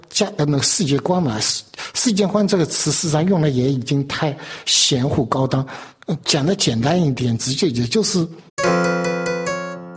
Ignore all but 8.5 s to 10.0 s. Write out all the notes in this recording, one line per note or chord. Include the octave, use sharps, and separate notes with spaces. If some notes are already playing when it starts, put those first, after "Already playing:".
C#5
F2 F3 B4
B4
B4
B4
C#5